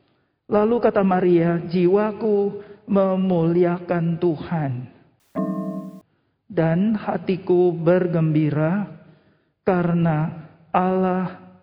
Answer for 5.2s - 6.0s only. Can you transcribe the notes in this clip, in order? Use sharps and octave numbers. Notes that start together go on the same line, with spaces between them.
E3 F#3 G3 D#4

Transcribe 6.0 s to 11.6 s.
Dan hatiku bergembira karena Allah